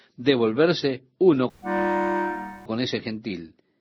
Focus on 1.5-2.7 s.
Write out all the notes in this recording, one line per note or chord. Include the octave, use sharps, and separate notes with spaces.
G3 A#3 D#4 F4 D5 F#5